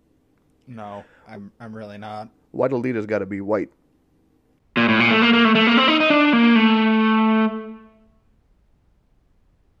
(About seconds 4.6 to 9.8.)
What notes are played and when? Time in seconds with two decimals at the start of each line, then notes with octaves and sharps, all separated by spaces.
4.77 A#2
4.88 A2
5.00 A#2
5.11 A3
5.22 A#3
5.33 A#3
5.45 A3
5.55 A3
5.67 A#3
5.77 C4
5.88 D#4
6.00 D#4
6.10 D4
6.33 A#3
6.56 A3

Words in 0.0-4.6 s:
No, I'm I'm really not Why the leader's got to be white?